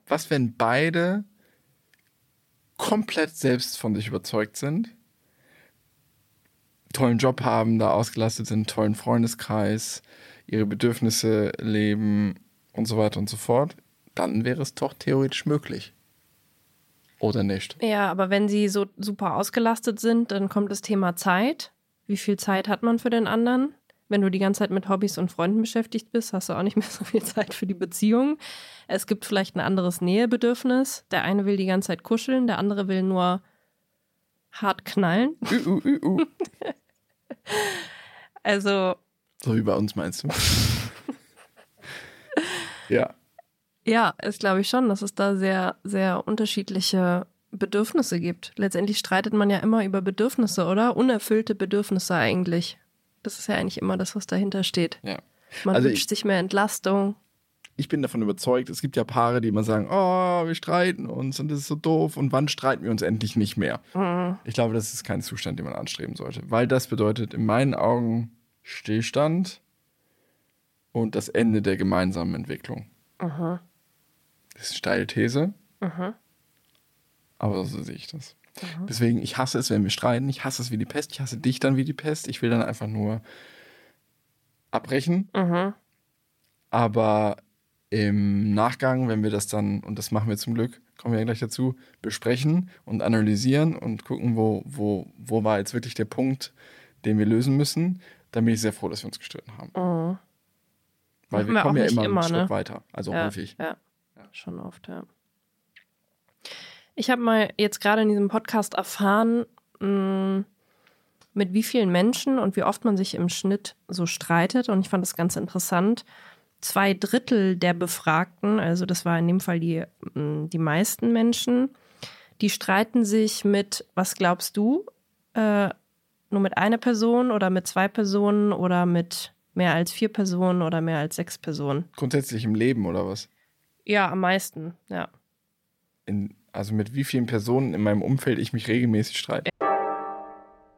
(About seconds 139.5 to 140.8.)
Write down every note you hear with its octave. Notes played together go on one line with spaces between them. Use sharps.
D#4 G4 A4 C#5 D5 E5